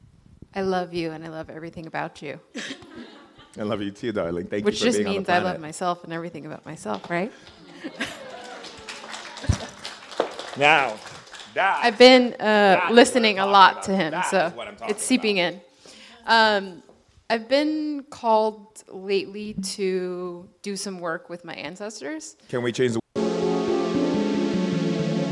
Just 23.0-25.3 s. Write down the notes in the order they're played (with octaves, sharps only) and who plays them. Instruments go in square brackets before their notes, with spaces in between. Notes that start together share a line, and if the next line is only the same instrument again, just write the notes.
[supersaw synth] F3 A3 C#4 [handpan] F#4 G#4
[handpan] F#4 G#4
F4 G4
C4 D4
G#3
G#3
F#3
E3
D#3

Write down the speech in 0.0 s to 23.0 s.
I love you and I love everything about you. I love you too, darling. Thank Which you for just being on the means I love myself and everything about myself, right? Now, that. I've been uh, listening a lot talking to him, That so is what I'm talking it's seeping in. Um, I've been called lately to do some work with my ancestors, Can we change the